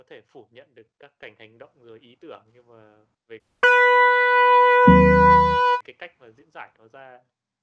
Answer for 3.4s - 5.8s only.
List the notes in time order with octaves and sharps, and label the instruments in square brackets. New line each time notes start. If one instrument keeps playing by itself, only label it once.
[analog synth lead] B4
[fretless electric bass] D#2 F#3 C4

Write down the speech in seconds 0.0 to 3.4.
thể phủ nhận được các cảnh hành động rồi ý tưởng nhưng mà về